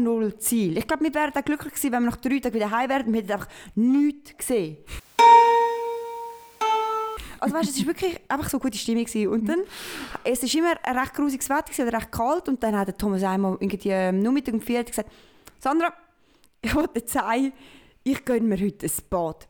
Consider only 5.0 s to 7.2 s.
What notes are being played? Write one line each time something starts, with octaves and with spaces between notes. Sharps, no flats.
A#4
A4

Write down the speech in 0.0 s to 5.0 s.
null Ziel. Ich glaube, wir wären auch glücklich gewesen, wenn wir nach drei Tagen wieder heim wären und wir hätten einfach nichts gesehen.